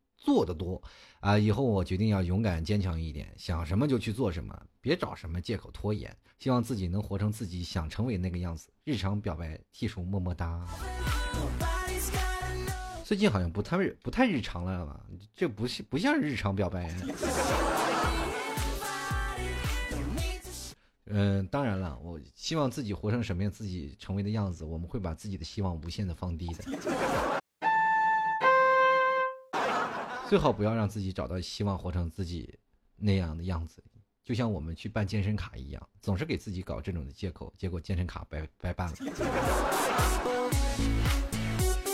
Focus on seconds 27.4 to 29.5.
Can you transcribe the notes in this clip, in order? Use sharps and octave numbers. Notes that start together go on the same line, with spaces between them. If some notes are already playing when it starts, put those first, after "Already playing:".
A5
C5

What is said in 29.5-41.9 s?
最好不要让自己找到希望活成自己那样的样子，就像我们去办健身卡一样，总是给自己搞这种的借口，结果健身卡白白办了。